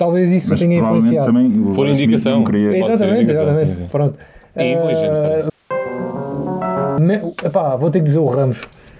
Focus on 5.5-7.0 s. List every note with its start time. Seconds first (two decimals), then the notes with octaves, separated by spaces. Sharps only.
5.71 G3 C5
5.86 B2
6.01 A#3
6.16 C#3
6.31 D2
6.47 F#3
6.61 F#3 E5
6.77 C#3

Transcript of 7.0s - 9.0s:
me- epá, vou ter que dizer o Ramos.